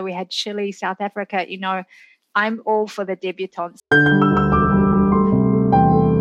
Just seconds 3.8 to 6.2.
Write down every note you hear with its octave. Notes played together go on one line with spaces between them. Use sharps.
D3 G6
G6
G3
E6
D2
E6
E1 D6
G3
G3
A3 C6
C3
A3
E2 G5
A3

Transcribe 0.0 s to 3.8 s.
We had Chile, South Africa. You know, I'm all for the debutantes.